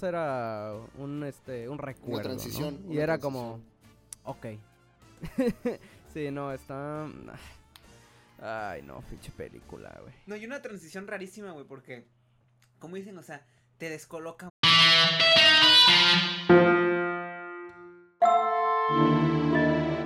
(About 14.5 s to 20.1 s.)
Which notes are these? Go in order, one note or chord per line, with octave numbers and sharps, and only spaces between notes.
E3
E5
D#4
B4
F3
F3
A4 F5 F#5 C6 E6
D#2 D3 E4
F4 D#5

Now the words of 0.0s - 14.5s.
era un este un recuerdo. Una transición. Y era como. Ok. sí, no, está. Ay, no, pinche película, güey. No, y una transición rarísima, güey, porque, como dicen, o sea, te descoloca